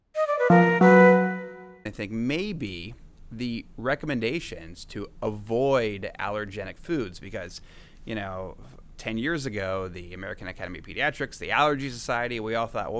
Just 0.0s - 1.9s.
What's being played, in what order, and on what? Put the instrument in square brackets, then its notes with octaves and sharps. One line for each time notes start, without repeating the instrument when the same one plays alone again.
[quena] D#5
D5
B4
[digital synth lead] F3 [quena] A#4
[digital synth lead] F#3 [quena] B4